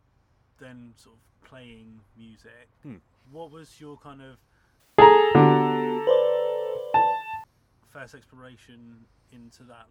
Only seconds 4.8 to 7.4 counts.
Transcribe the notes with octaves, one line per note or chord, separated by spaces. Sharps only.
G#4 A4 A#5
D3 B3 F#4 G4
B4 C5 D5
A5